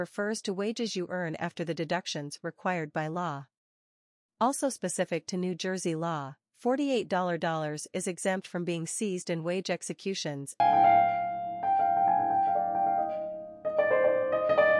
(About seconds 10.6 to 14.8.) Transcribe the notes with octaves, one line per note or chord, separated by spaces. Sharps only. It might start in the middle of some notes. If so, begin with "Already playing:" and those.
Already playing: F5 G5 G#5
G5
F5
G5
F5
G5
G#5
G5
G5
F5
D5
G5
F5
D#5
D#5
D5
C5
D5
D#5
D#5
D5